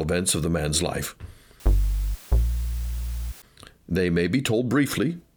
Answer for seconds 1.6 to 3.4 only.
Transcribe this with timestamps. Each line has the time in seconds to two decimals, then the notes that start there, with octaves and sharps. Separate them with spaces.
1.66 G1
2.32 A#1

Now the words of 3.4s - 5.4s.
They may be told briefly,